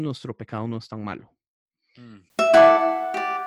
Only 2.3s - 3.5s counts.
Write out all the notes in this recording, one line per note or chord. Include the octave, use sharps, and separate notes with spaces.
E5
E4 A4 D5 F#5
G4 D5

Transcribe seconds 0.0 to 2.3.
nuestro pecado no es tan malo. Mm.